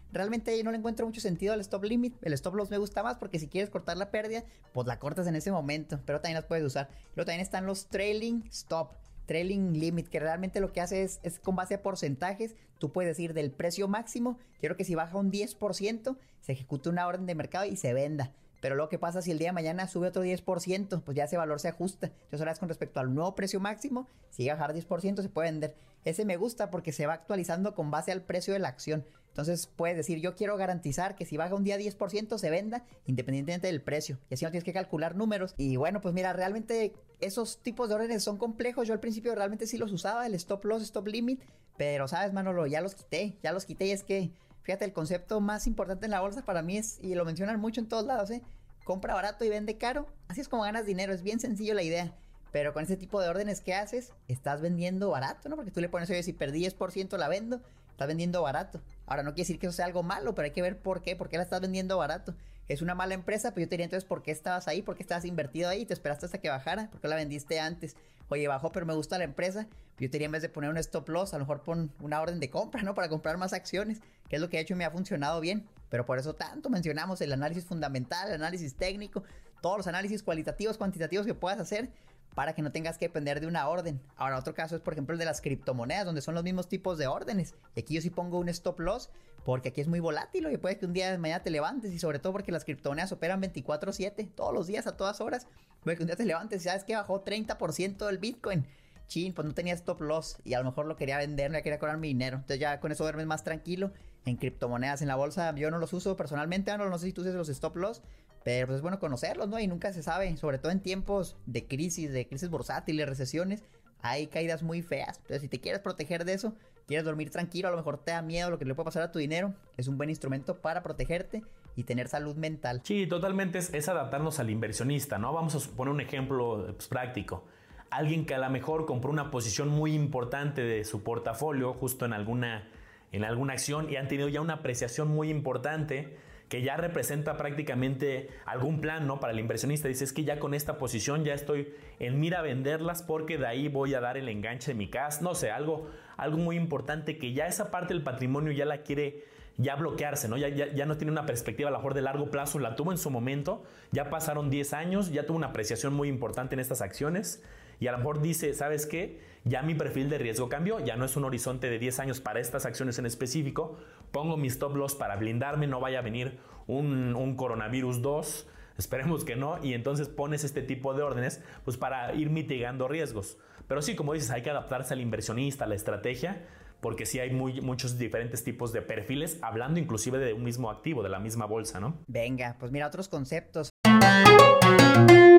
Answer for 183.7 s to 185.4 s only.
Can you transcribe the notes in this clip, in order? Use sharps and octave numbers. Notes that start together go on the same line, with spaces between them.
A3
G3
G#4
C#5
F#3
C#4
A#2
F4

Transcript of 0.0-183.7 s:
Realmente no le encuentro mucho sentido al stop limit, el stop loss me gusta más porque si quieres cortar la pérdida, pues la cortas en ese momento, pero también las puedes usar. Luego también están los trailing stop. Trailing Limit, que realmente lo que hace es, es, con base a porcentajes. Tú puedes decir del precio máximo, quiero que si baja un 10%, se ejecute una orden de mercado y se venda Pero luego, ¿qué pasa si el día de mañana sube otro 10%? Pues ya ese valor se ajusta. Entonces, ahora es con respecto al nuevo precio máximo, si llega a bajar 10%, se puede vender. Ese me gusta porque se va actualizando con base al precio de la acción. Entonces puedes decir, yo quiero garantizar que si baja un día 10% se venda independientemente del precio. Y así no tienes que calcular números. Y bueno, pues mira, realmente esos tipos de órdenes son complejos. Yo al principio realmente sí los usaba, el stop loss, stop limit. Pero sabes, Manolo, ya los quité, ya los quité. Y es que, fíjate, el concepto más importante en la bolsa para mí es, y lo mencionan mucho en todos lados, ¿eh? Compra barato y vende caro. Así es como ganas dinero, es bien sencillo la idea. Pero con ese tipo de órdenes que haces, estás vendiendo barato, ¿no? Porque tú le pones, oye, si perdí 10% la vendo, estás vendiendo barato. Ahora, no quiere decir que eso sea algo malo, pero hay que ver por qué, por qué la estás vendiendo barato. Es una mala empresa, pero yo te diría entonces, ¿por qué estabas ahí? ¿Por qué estabas invertido ahí? ¿Te esperaste hasta que bajara? ¿Por qué la vendiste antes? Oye, bajó, pero me gusta la empresa. Yo te diría, en vez de poner un stop loss, a lo mejor pon una orden de compra, ¿no? Para comprar más acciones, que es lo que he hecho y me ha funcionado bien. Pero por eso tanto mencionamos el análisis fundamental, el análisis técnico, todos los análisis cualitativos, cuantitativos que puedas hacer para que no tengas que depender de una orden. Ahora, otro caso es, por ejemplo, el de las criptomonedas, donde son los mismos tipos de órdenes. Y aquí yo sí pongo un stop loss, porque aquí es muy volátil y puede que un día de mañana te levantes, y sobre todo porque las criptomonedas operan 24/7, todos los días, a todas horas. Puede que un día te levantes y sabes que bajó 30% del Bitcoin. Chin, pues no tenía stop loss y a lo mejor lo quería vender, no quería cobrar mi dinero. Entonces ya con eso duermes más tranquilo. En criptomonedas, en la bolsa, yo no los uso personalmente, no, no sé si tú usas los stop loss, pero pues es bueno conocerlos, ¿no? Y nunca se sabe, sobre todo en tiempos de crisis, de crisis bursátiles, recesiones, hay caídas muy feas. Entonces, si te quieres proteger de eso, quieres dormir tranquilo, a lo mejor te da miedo lo que le puede pasar a tu dinero, es un buen instrumento para protegerte y tener salud mental. Sí, totalmente es, adaptarnos al inversionista, ¿no? Vamos a poner un ejemplo pues, práctico. Alguien que a lo mejor compró una posición muy importante de su portafolio justo en alguna, en alguna acción y han tenido ya una apreciación muy importante que ya representa prácticamente algún plan, ¿no? Para el inversionista. Dice, es que ya con esta posición ya estoy en mira venderlas porque de ahí voy a dar el enganche de mi casa. No sé, algo, algo muy importante que ya esa parte del patrimonio ya la quiere ya bloquearse, ¿no? Ya, ya, no tiene una perspectiva a lo mejor de largo plazo, la tuvo en su momento, ya pasaron 10 años, ya tuvo una apreciación muy importante en estas acciones y a lo mejor dice, ¿sabes qué? Ya mi perfil de riesgo cambió, ya no es un horizonte de 10 años para estas acciones en específico, pongo mi stop loss para blindarme, no vaya a venir un, un coronavirus 2, esperemos que no, y entonces pones este tipo de órdenes pues para ir mitigando riesgos. Pero sí, como dices, hay que adaptarse al inversionista, a la estrategia, porque sí hay muy, muchos diferentes tipos de perfiles, hablando inclusive de un mismo activo, de la misma bolsa, ¿no? Venga, pues mira, otros conceptos.